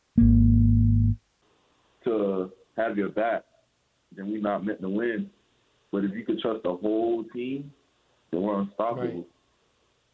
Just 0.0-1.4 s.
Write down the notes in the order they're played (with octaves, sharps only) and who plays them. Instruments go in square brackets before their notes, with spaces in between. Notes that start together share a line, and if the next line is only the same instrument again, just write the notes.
[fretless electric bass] G#1 A#3